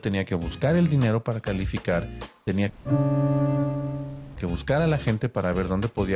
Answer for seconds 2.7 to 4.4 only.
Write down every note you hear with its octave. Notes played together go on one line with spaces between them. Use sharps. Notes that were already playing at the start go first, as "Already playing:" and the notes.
C#3 D4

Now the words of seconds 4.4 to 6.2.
que buscar a la gente para ver dónde podía